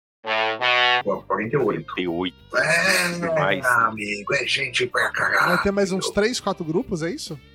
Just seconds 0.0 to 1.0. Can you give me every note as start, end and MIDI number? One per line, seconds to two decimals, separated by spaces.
0.25 0.51 45
0.60 0.97 47